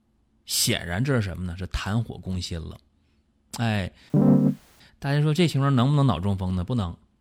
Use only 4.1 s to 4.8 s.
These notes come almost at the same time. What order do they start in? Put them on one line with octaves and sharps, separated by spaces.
D3 G3 A#3 C4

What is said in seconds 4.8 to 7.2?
大家说这情况能不能脑中风呢？不能。